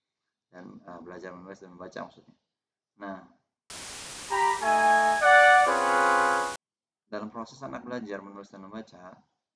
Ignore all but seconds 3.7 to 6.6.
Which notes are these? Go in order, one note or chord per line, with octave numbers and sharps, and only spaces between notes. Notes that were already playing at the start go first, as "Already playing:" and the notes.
G4 A#5 B5
A3 D#4 E5 G#5
D5 F#5
C4 C#4 F4 G#4 B4 C#5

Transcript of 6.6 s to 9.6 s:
dalam proses anak belajar menulis dan membaca